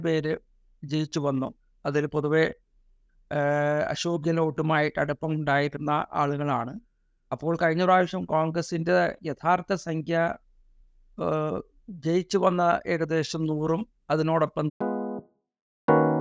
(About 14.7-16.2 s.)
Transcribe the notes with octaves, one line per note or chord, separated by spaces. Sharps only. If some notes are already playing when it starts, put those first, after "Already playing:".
G#3 B3 F4 B4
D#3 A#3 C#4 F#4 B4